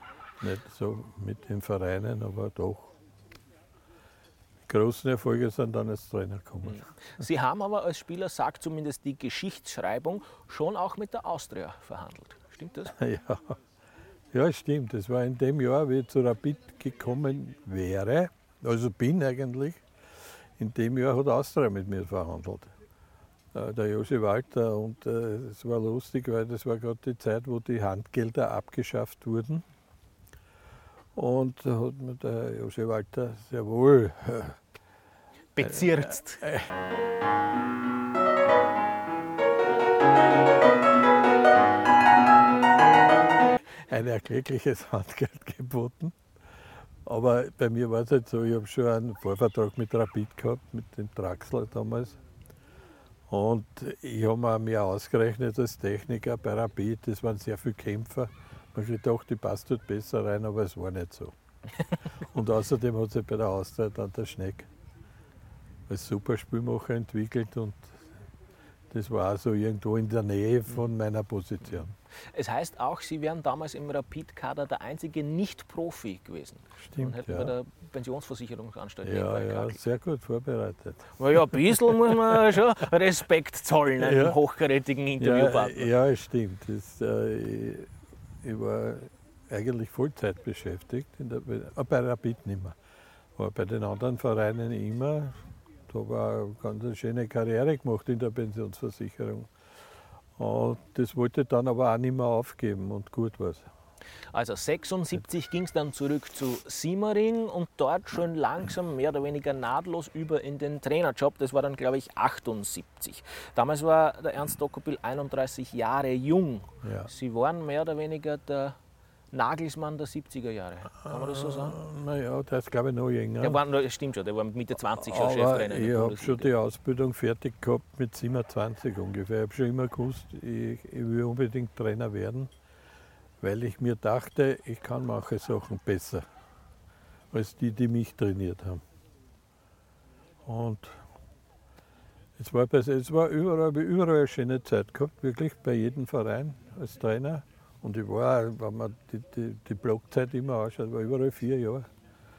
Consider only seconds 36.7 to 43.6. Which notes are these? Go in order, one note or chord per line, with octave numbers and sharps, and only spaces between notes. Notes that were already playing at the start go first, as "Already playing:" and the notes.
Already playing: F#2
A#3
G#2
B2
B2
F#3 E5
D#5
C#5
G#2 B4 D#5
G#3
E3
A#3 A#4 C#5
F#4 A#4
A#3
F#4 A#4
C#3 E4 G#4
D#4 F#4
C#3 F#4 A#4
A#4 C#5
B2 B4 D#5
C#5 E5
B2
G#4 B4
B3 F#4 A#4
D#5 F#5
G#2
B2 G#5 B5
G#5
F#5 A#5
B2
E5 G#5
B3
F#5 A#5
D#3 G#5 B5
F#5 A#5
E3 D#5 F#5
F#5 A#5
B3